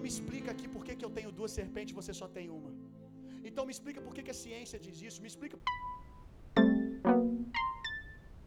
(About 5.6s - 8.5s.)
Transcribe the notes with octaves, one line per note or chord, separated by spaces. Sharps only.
B5
G3 A3 C4 A6
F#3 A#3 B3
A#5 C6
A6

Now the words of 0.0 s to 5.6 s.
me explica aqui por que, que eu tenho duas serpentes e você só tem uma. Então me explica por que, que a ciência diz isso. Me explica